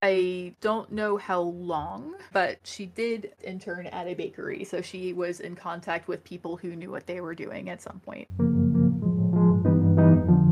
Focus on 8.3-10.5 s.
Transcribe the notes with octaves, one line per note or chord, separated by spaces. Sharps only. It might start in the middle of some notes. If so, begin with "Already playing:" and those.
Already playing: F#2
C#3 F3 A#3
F#2
C#3 F3 A#3
A2
F3 G#3
A2
F3 G#3
G2
E3 G3 B3 D#4
G2
E3 G3 B3 D#4
F2
D3 F3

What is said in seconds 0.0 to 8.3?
I don't know how long, but she did intern at a bakery. So she was in contact with people who knew what they were doing at some point.